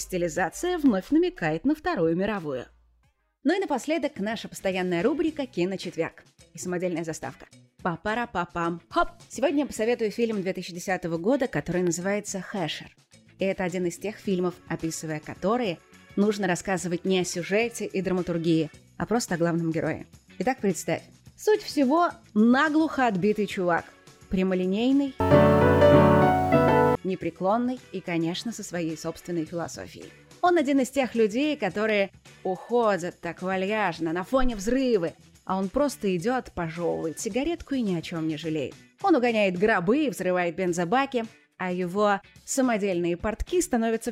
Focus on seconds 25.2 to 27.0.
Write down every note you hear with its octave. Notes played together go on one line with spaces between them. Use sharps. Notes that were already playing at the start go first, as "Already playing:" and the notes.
Already playing: F#2 A4
D3 F#3 A3 D5
F#2 B4
D5
D3 F#3 A3
D5
F#2 F#5
D3 B3 E5
A4
B4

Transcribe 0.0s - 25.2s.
стилизация вновь намекает на Вторую мировую. Ну и напоследок наша постоянная рубрика «Киночетверг» и самодельная заставка. Папара-папам. Хоп! Сегодня я посоветую фильм 2010 года, который называется «Хэшер». И это один из тех фильмов, описывая которые, нужно рассказывать не о сюжете и драматургии, а просто о главном герое. Итак, представь. Суть всего– наглухо отбитый чувак. Прямолинейный,